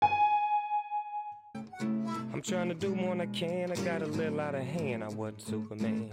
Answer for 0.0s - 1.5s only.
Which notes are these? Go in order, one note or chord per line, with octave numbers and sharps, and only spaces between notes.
G#5